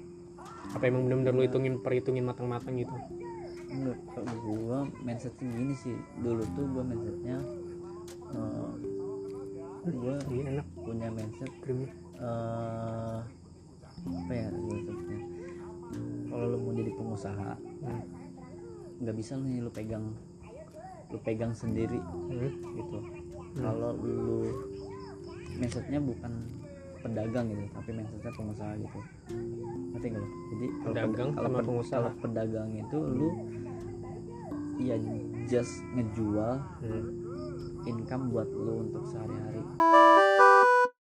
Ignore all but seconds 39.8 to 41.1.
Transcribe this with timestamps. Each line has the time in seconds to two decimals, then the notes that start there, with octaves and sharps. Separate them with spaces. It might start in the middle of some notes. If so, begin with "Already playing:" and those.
Already playing: E4
39.93 D5
40.16 G4
40.39 B4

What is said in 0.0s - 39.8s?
Apa emang bener-bener lu hitungin perhitungin matang-matang gitu? Enggak, kalau gua mindsetnya gini sih. Dulu tuh gua mindsetnya eh, gua iya enak. Punya mindset. Krimnya eh apa ya maksudnya? Kalau lu mau jadi pengusaha hmm. nggak bisa nih lu pegang lu pegang sendiri Hmm. gitu. Kalau lu mindsetnya bukan pedagang gitu tapi mindsetnya pengusaha gitu. Ngerti nggak jadi kalau Pedagang ped- kalau sama ped- pengusaha. kalau pedagang itu lu ya just ngejual Hmm. income buat lu untuk sehari-hari